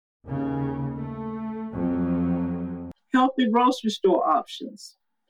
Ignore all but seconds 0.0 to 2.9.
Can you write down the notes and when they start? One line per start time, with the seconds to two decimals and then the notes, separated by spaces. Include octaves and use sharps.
0.26 D#2 C#3
0.95 A3
1.73 F2 F#3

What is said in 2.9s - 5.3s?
healthy grocery store options.